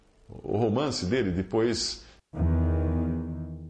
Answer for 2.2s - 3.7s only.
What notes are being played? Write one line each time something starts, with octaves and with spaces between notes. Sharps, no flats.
E2 D#3